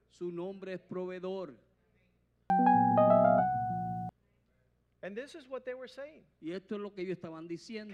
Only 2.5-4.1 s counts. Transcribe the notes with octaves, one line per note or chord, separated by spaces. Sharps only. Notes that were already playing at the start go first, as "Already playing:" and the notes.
Already playing: F#3 G5
B3
G#5
A#2
A#2
D#5
F#3 E5
C2 F5
C2 F#5
A#2
F3
A#2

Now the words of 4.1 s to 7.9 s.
And this is what they were saying. Y esto es lo que ellos estaban diciendo.